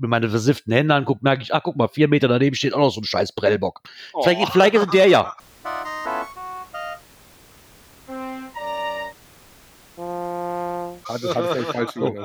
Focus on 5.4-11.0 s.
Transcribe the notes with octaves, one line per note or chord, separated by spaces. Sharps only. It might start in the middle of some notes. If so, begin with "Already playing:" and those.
D#4 F4 D5 E5 F#5
D#4 A#5 C6
B3 C#4 E4 F4 A4 B4
C#6
F#4
D#5 F5
C4
F#2 D5 A#5
F3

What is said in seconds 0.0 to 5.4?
mir meine versifften Hände angucke, merke ich, ach guck mal, vier Meter daneben steht auch noch so ein scheiß Prellbock. Vielleicht, vielleicht ist es der ja.